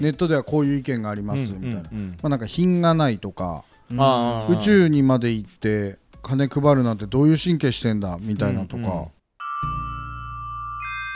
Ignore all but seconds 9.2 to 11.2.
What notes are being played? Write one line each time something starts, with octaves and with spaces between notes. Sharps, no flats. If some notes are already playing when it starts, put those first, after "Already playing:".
D6 E6 F6
A#1 D3
G6 C7 D#7